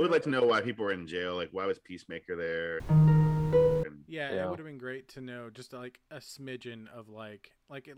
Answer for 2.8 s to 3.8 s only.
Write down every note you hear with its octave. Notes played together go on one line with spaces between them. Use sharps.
D#3
A#4
B4